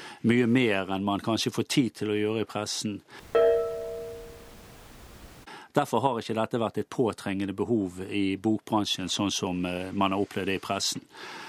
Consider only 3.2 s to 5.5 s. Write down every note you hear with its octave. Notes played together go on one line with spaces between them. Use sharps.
A#4 D5 E5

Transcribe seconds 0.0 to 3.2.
mye mer enn man kanskje får tid til å gjøre i pressen.